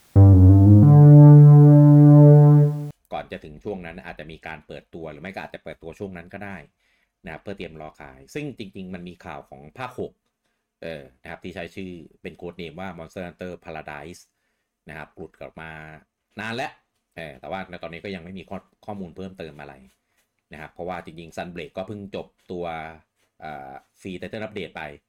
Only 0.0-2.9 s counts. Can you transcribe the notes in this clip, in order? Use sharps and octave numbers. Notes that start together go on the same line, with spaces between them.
G2
F#2
G2
G#2
D3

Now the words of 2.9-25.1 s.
ก่อนจะถึงช่วงนั้นอาจจะมีการเปิดตัวหรือไม่ก็อาจจะเปิดตัวช่วงนั้นก็ได้นะครับเพื่อเตรียมรอขาย ซึ่งจริง ๆ มันมีข่าวของภาค 6 เออนะครับที่ใช้ชื่อ เป็นโค้ดเนมว่า Monster Hunter Paradise นะครับหลุดกลับมานานแล้วแต่ว่าในตอนนี้ก็ยังไม่มีข้อข้อมูลเพิ่มเติมอะไร นะครับเพราะว่าจริงๆ Sunbreak ก็เพิ่งจบตัว ฟรีไตเติลอัปเดตไป